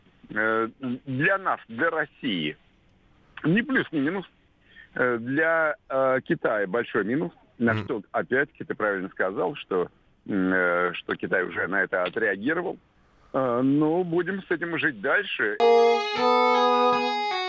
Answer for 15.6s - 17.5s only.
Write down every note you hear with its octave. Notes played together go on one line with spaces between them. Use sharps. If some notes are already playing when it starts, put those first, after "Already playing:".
Already playing: A#3 G#4
B3 A4
G#4
G#4
F#4